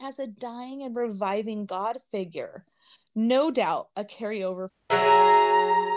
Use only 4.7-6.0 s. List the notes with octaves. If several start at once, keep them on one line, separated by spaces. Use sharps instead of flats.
F#3 G#4 E5 A#5